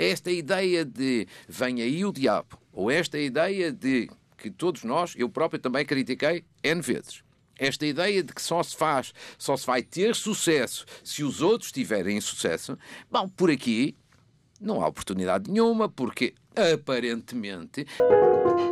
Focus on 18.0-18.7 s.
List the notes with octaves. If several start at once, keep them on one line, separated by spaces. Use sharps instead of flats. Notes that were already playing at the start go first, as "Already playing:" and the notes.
Already playing: B4 D#5 F5
G#4 B4
F#4 A#4
F#4
F4